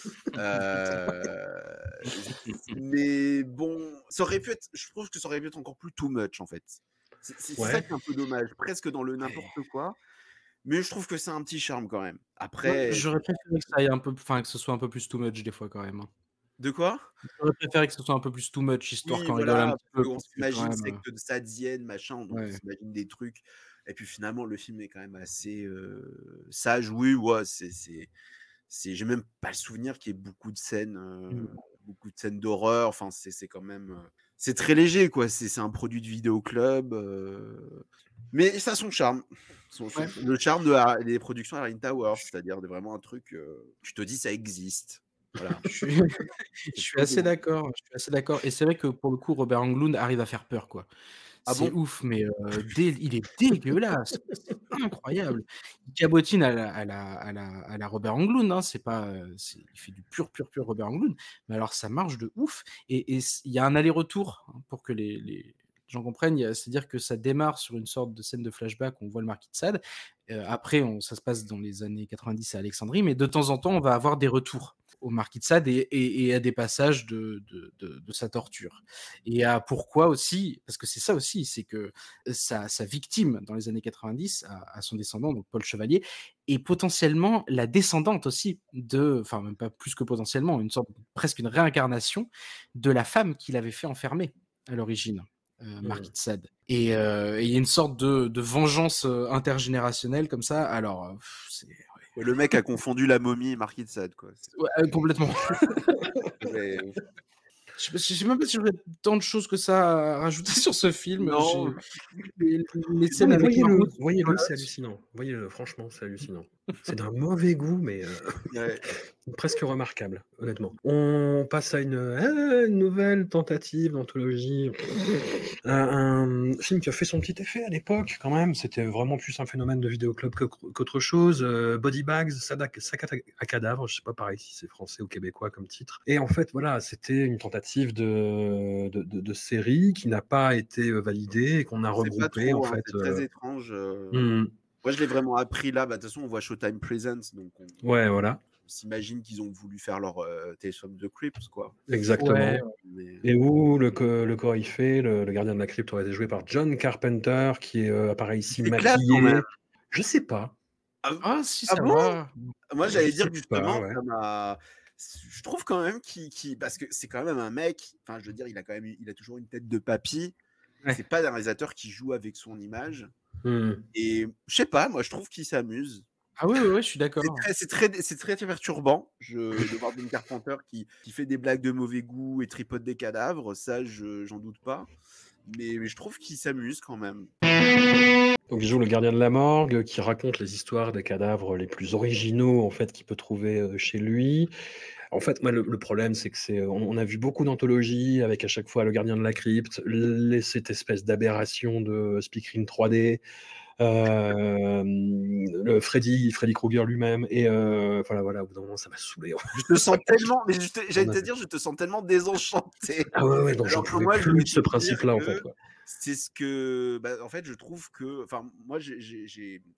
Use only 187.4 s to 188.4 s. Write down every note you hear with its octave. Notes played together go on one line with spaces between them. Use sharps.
E3
B3
B3
B3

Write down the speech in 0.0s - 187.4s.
Euh, mais bon, ça aurait pu être. Je trouve que ça aurait pu être encore plus too much en fait. C'est Ouais. ça qui est un peu dommage, presque dans le n'importe quoi. Mais je trouve que c'est un petit charme quand même. Après, J'aurais préféré que ça aille un peu, enfin que ce soit un peu plus too much des fois quand même. De quoi? J'aurais préféré que ce soit un peu plus too much histoire Oui, qu'on voilà, rigole un petit peu. on s'imagine secte de Sadienne, machin, donc Ouais. on s'imagine des trucs. Et puis finalement, le film est quand même assez euh, sage. Oui, ouais, c'est, j'ai même pas le souvenir qu'il y ait beaucoup de scènes, euh, Mm. beaucoup de scènes d'horreur. Enfin, c'est, quand même, euh, c'est très léger, quoi. C'est, un produit de vidéoclub. euh, Mais ça a son charme. Son- son- Ouais. Le charme de la- des productions Harry Towers, c'est-à-dire de vraiment un truc, tu te dis, ça existe. Voilà. Je suis, je suis assez d'accord. Je suis assez d'accord. Et c'est vrai que pour le coup, Robert Englund arrive à faire peur, quoi. Ah c'est bon? ouf, mais euh, dé- il est dégueulasse. C'est incroyable. Il cabotine à la, à la, à la, à la Robert Englund. Hein. C'est pas, c'est- il fait du pur, pur, pur Robert Englund. Mais alors, ça marche de ouf. Et il y a un aller-retour hein, pour que les, les gens comprennent. C'est-à-dire que ça démarre sur une sorte de scène de flashback où on voit le marquis de Sade. Euh, après, ça se passe dans les années 90 à Alexandrie, mais de temps en temps, on va avoir des retours au marquis de Sade et, à des passages de, sa torture. Et à pourquoi aussi, parce que c'est ça aussi, c'est que sa, victime dans les années 90, à, à son descendant, donc Paul Chevalier, est potentiellement la descendante aussi de, enfin même pas plus que potentiellement, une sorte, presque une réincarnation de la femme qu'il avait fait enfermer à l'origine. Euh, Marquis de Sade. Et euh, et il y a une sorte de, de vengeance euh, intergénérationnelle comme ça. Alors, pff, c'est ouais. Le mec a confondu la momie et Marquis de Sade, quoi. Ouais, euh, complètement. Je sais, je sais même pas si j'aurais tant de choses que ça à rajouter sur ce film. Non. J'ai- Les, les Non, scènes mais avec Voyez-le, Margot, voyez-le, voilà. c'est hallucinant. Voyez-le, franchement, c'est hallucinant. C'est d'un mauvais goût, mais euh, Ouais. presque remarquable, honnêtement. On passe à une, une nouvelle tentative d'anthologie. Un, un film qui a fait son petit effet à l'époque, quand même. C'était vraiment plus un phénomène de vidéoclub qu'autre chose. Euh, Body Bags, Sac Sac à cadavre, je sais pas pareil si c'est français ou québécois comme titre. Et en fait, voilà, c'était une tentative de, de, de- de série qui n'a pas été euh, validée et qu'on a C'est pas regroupé, trop, en hein, fait. c'est très euh, étrange. euh. hmm, Moi, je l'ai vraiment appris là. Bah, De toute façon, on voit Showtime Presents, donc on, ouais, voilà, s'imagine qu'ils ont voulu faire leur euh, the Crypt, quoi. exactement. Ouais. Mais- Et où le, co- le coryphée, le, le gardien de la crypte aurait été joué par John Carpenter, qui est euh, apparaît ici maquillé. Je sais pas. Ah, si, Ah ça bon va. Moi, j'allais dire justement, pas, ouais. ça m'a- je trouve quand même qu'il, parce que c'est quand même un mec. Enfin, je veux dire, il a quand même, il a toujours une tête de papy. Ouais. C'est pas un réalisateur qui joue avec son image. Hmm. Et je sais pas, moi, je trouve qu'il s'amuse. Ah oui, oui, oui, je suis d'accord. C'est très, c'est très, perturbant je, de voir John Carpenter qui, qui fait des blagues de mauvais goût et tripote des cadavres. Ça, je, j'en doute pas. Mais, mais je trouve qu'il s'amuse quand même.